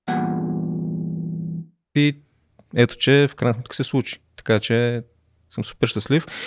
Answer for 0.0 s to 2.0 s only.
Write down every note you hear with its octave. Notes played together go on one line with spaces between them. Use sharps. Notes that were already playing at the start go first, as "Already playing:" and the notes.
E2 G2 A#2 F#5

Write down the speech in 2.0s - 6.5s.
И ето, че в крайна сметка се случи. Така че съм супер щастлив.